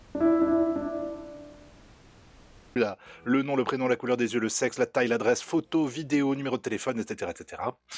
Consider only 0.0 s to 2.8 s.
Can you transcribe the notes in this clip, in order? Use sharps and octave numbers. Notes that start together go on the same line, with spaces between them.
D4
E4
D4
E4
D4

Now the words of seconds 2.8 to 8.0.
là. Le nom, le prénom, la couleur des yeux, le sexe, la taille, l'adresse, photo, vidéo, numéro de téléphone, etc., etc.